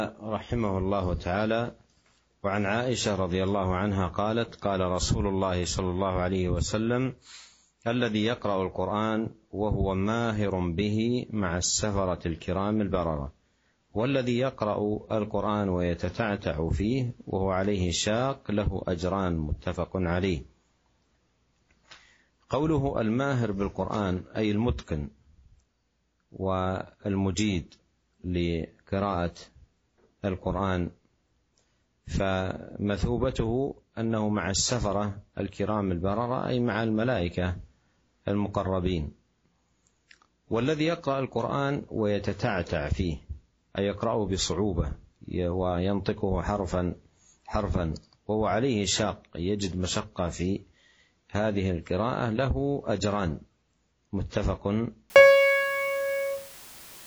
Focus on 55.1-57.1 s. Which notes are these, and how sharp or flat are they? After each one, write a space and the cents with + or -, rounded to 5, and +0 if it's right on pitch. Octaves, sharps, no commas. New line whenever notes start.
C#5 -10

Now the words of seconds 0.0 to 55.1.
رحمه الله تعالى وعن عائشه رضي الله عنها قالت قال رسول الله صلى الله عليه وسلم الذي يقرا القران وهو ماهر به مع السفره الكرام البرره والذي يقرأ القرآن ويتتعتع فيه وهو عليه شاق له أجران متفق عليه. قوله الماهر بالقرآن أي المتقن والمجيد لقراءة القرآن فمثوبته أنه مع السفرة الكرام البررة أي مع الملائكة المقربين. والذي يقرأ القرآن ويتتعتع فيه. أي يقرأه بصعوبة وينطقه حرفا حرفا. وهو عليه شاق يجد مشقة في هذه القراءة له أجران متفق